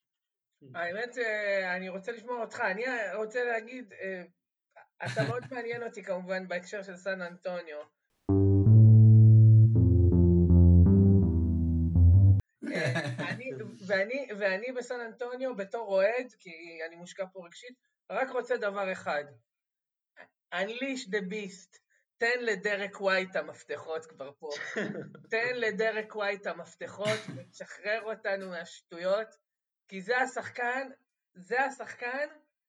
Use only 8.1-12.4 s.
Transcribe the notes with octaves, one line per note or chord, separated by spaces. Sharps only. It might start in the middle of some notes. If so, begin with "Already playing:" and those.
G2
A2
F2
F2
F2
G2
E2
F2
G2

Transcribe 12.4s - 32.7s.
אה, אני, ואני, ואני בסן אנטוניו בתור אוהד, כי אני מושקע פה רגשית, רק רוצה דבר אחד. Unleash the beast. תן לדרק ווייט המפתחות כבר פה. תן לדרק ווייט המפתחות ותשחרר אותנו מהשטויות, כי זה השחקן, זה השחקן